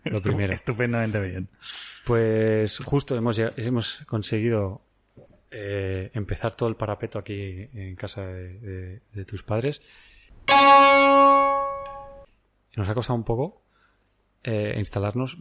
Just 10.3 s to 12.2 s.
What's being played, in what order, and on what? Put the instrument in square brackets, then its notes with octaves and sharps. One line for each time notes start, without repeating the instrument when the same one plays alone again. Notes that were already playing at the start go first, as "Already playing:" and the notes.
[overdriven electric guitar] C#5 G#5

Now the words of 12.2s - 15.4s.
Y nos ha costado un poco eh, instalarnos.